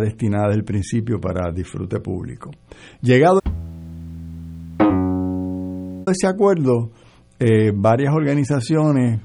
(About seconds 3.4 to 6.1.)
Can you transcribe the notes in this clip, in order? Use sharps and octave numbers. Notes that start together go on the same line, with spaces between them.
E2
G#2
F#2